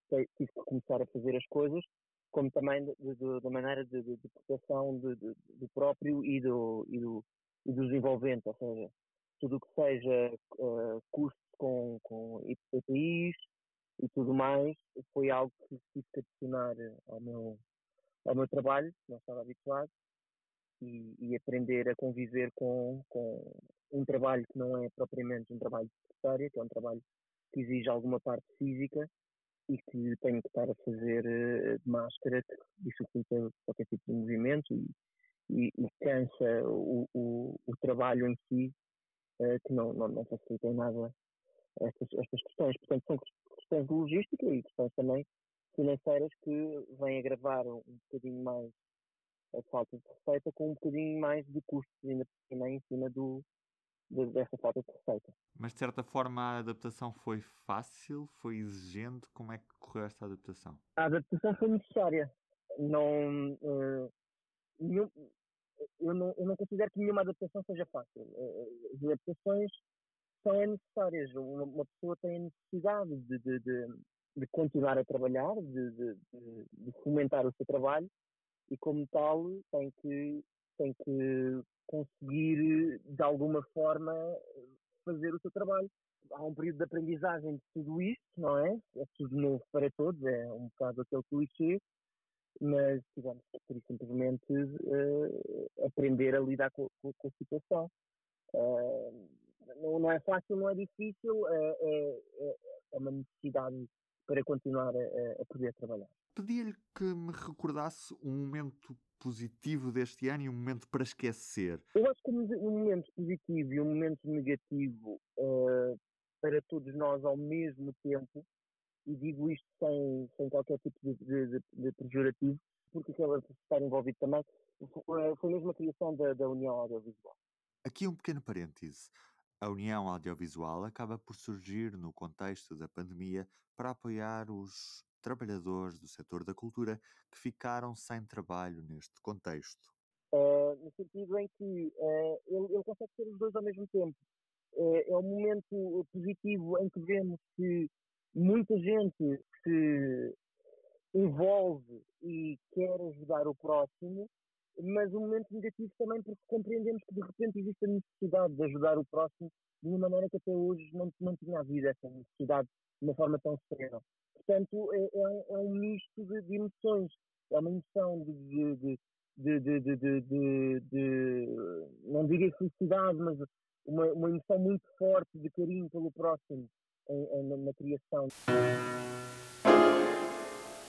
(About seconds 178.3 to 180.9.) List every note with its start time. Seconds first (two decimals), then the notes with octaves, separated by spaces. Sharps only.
178.48 B2
179.65 A3 C4 D4 F4 G#4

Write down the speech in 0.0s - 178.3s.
tive que começar a fazer as coisas, como também da maneira de, proteção do próprio e do, e do, e dos envolventes, ou seja, tudo o que seja uh, custo com, com EPIs e tudo mais, foi algo que que adicionar ao meu, ao meu trabalho, que não estava habituado, e, e, aprender a conviver com, com um trabalho que não é propriamente um trabalho de secretária, que é um trabalho que exige alguma parte física e que tenho que estar a fazer uh, de máscara, que dificulta qualquer tipo de movimento e, e, e cansa o, o, o, trabalho em si, uh, que não, não, não facilita em nada estas, estas questões. Portanto, são questões de logística e questões também financeiras que vêm agravar um bocadinho mais a falta de receita com um bocadinho mais de custos ainda em cima do, de, dessa falta de receita. Mas de certa forma a adaptação foi fácil, foi exigente? Como é que correu esta adaptação? A adaptação foi necessária. Não, uh, eu, não, eu não considero que nenhuma adaptação seja fácil. Uh, as adaptações são necessárias. Uma, uma pessoa tem a necessidade de, de, de, de continuar a trabalhar, de, de, fomentar o seu trabalho e, como tal, tem que, tem que conseguir, de alguma forma, fazer o seu trabalho. Há um período de aprendizagem de tudo isto, não é? É tudo novo para todos, é um bocado aquele clichê, mas tivemos que simplesmente uh, aprender a lidar com, com, com a situação. Uh, não, não, é fácil, não é difícil, é, é, é, é uma necessidade para continuar a, a poder trabalhar. Pedia-lhe que me recordasse um momento positivo deste ano e um momento para esquecer. Eu acho que um momento positivo e um momento negativo uh, para todos nós ao mesmo tempo, e digo isto sem, sem qualquer tipo de, de, de pejorativo, porque acaba por estar envolvido também, foi mesmo a criação da, da União Audiovisual. Aqui um pequeno parêntese. A União Audiovisual acaba por surgir no contexto da pandemia para apoiar os trabalhadores do setor da cultura que ficaram sem trabalho neste contexto. Uh, no sentido em que uh, ele, ele, consegue ser os dois ao mesmo tempo. Uh, é um momento positivo em que vemos que muita gente se envolve e quer ajudar o próximo, mas um momento negativo também porque compreendemos que de repente existe a necessidade de ajudar o próximo de uma maneira que até hoje não, não tinha havido essa necessidade de uma forma tão serena. Portanto, é, é, é um misto de, de, emoções. É uma emoção de, de, de não diria felicidade, mas uma, uma, emoção muito forte de carinho pelo próximo em, em, na criação